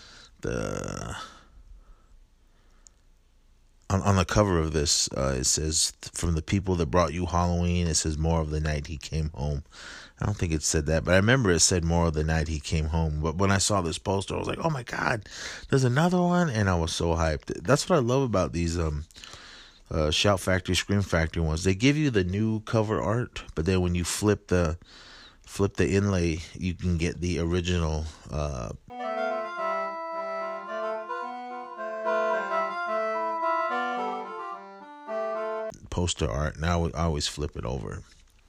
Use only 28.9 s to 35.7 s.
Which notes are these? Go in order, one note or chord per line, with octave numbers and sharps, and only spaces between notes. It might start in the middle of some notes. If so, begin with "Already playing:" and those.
Already playing: B3
D5
A3 E5
F5
F4 E5
F5
G3 E5
E4
G3
F4
A3 D5
A4
F4
B4
B3
F4
A3 C5
F4 B4
G3 C5
E5
F4
F5
A3 E5
E4
F4 E5
B3 D5
G3 A4
G4
A4
F4 A4
G4
G3
D4
A3 G4
F4 A4